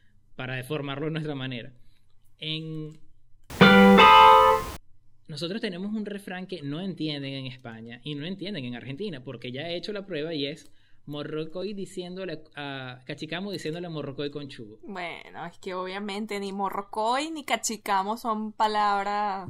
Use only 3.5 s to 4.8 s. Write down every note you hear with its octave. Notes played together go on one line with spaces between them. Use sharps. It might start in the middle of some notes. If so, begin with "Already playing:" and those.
G3 B4 D6 F6
A4 C5 A5 B5 D#6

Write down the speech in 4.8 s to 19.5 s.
nosotros tenemos un refrán que no entienden en España y no entienden en Argentina, porque ya he hecho la prueba y es Morrocoy diciéndole a Cachicamo diciéndole a Morrocoy conchudo. Bueno, es que obviamente ni morrocoy ni cachicamo son palabras.